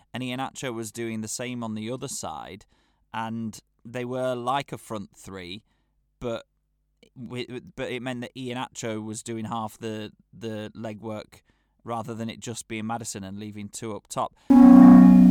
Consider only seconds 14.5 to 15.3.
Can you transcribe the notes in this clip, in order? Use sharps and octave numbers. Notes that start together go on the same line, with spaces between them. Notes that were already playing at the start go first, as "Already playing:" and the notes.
Already playing: B3 C#4
F#3
F#3
B3